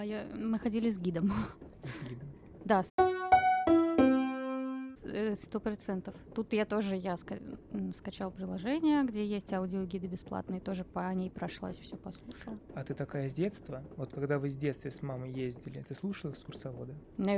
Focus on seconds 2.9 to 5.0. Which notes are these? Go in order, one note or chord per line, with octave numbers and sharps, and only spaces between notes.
F#4
F#5
E4
C4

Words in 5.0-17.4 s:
э, сто процентов. Тут я тоже я скачал приложение, где есть аудиогиды бесплатные, тоже по ней прошлась, все послушала. А ты такая с детства? Вот когда вы с детства с мамой ездили, ты слушала экскурсовода? Мне